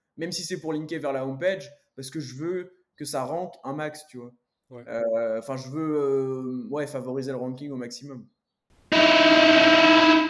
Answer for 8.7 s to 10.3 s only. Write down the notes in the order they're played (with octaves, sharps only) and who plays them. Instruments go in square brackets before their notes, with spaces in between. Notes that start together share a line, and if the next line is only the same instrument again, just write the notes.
[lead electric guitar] D#4 E4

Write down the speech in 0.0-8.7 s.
Même si c'est pour linker vers la homepage, parce que je veux que ça rank un max, tu vois. Enfin, je veux ouais, favoriser le ranking au maximum.